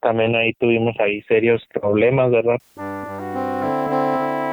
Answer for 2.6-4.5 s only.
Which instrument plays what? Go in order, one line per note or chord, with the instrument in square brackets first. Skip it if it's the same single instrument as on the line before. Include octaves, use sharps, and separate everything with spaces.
[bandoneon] G2 [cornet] D4
[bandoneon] G2
[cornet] F#4
[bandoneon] C4
[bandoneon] D3 [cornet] E4
[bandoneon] C4
D3